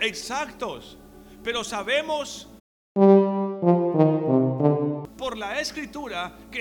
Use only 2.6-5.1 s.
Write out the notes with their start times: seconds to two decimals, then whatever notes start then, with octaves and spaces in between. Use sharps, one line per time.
2.97 G3
3.63 F3
3.94 D#3
4.28 C3
4.60 D3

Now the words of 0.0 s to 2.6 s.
exactos pero sabemos